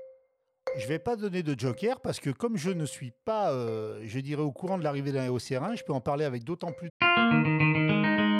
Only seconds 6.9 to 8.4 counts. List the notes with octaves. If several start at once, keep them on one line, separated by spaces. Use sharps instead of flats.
F4
A#3
D#3
D#3
D#3
D#3
G#3
D#4
G#3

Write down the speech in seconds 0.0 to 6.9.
Je vais pas donner de joker parce que comme je ne suis pas, euh, je dirais, au courant de l'arrivée d'un EOS R1, je peux en parler avec d'autant plus